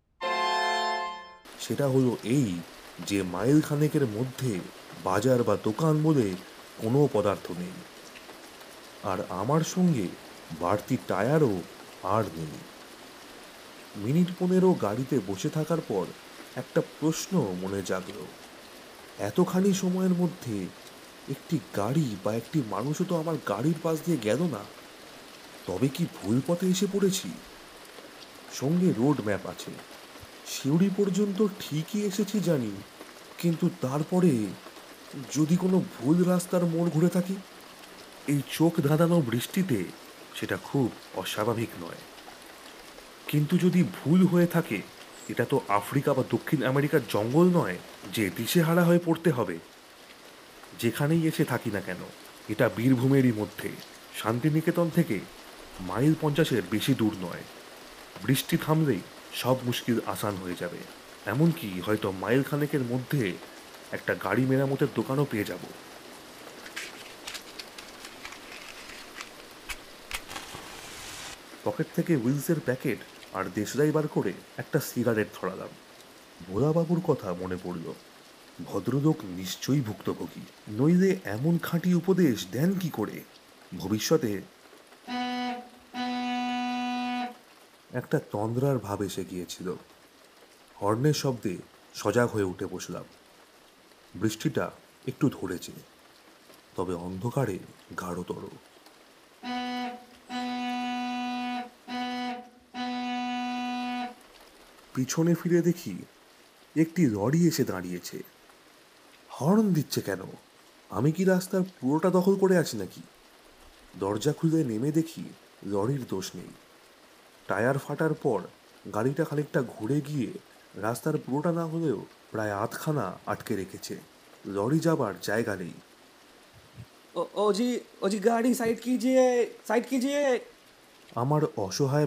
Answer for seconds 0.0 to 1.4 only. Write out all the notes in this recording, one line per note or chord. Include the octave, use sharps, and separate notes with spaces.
F#3 A3 F4 C5 A5 C6